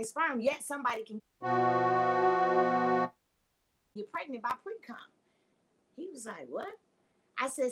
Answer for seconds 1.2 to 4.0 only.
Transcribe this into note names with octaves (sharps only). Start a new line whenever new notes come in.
B2 F3 F#4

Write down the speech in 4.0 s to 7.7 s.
get pregnant by pre cum. He was like, What? I said,